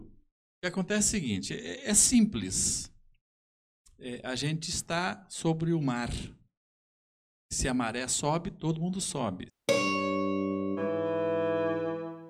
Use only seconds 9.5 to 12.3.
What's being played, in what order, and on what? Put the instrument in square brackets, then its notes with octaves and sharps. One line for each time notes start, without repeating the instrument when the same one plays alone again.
[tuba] G2 [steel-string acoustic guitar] C#5
[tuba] G#2 [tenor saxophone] E3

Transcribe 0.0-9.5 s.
O que acontece é o seguinte: é, é simples. É, a gente está sobre o mar. Se a maré sobe, todo mundo sobe.